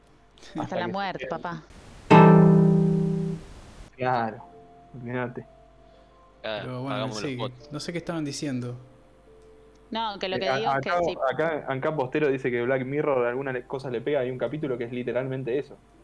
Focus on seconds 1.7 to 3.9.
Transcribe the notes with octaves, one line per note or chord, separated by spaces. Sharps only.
E3 G3 D#4 A4 C5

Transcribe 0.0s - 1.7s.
Hasta la muerte, papá.